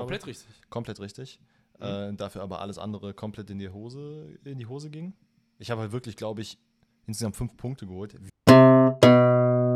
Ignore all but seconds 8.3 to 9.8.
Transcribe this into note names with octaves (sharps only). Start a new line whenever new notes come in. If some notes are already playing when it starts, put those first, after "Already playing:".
C3
B2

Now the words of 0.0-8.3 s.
Komplett richtig. Komplett richtig. Äh, dafür aber alles andere komplett in die Hose, in die Hose ging. Ich habe halt wirklich, glaube ich, insgesamt fünf Punkte geholt.